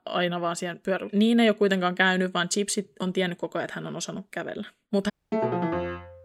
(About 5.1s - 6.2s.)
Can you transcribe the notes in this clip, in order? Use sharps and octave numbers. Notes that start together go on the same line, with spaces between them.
A3
B2
F3
E3
F2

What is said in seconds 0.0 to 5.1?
aina vaan siihen pyörä. Niin ei ole kuitenkaan käynyt, vaan Chipsi on tiennyt koko ajan, että hän on osannut kävellä. Mutta